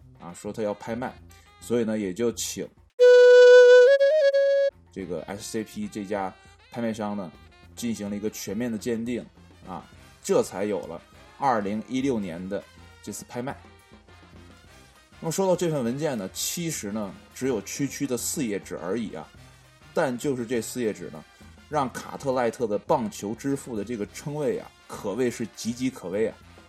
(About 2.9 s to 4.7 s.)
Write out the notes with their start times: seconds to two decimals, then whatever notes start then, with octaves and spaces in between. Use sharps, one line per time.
3.00 B4
3.87 C#5
3.99 C#5
4.11 D#5
4.21 C#5
4.33 C#5